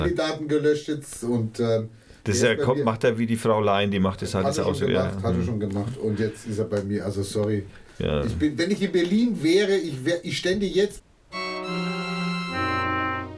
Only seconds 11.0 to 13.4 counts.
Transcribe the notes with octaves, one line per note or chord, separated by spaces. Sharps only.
F#3 D#4 E5 C#6
F3 G4 C6 E6 F6
F#2 A#2 C4 D#4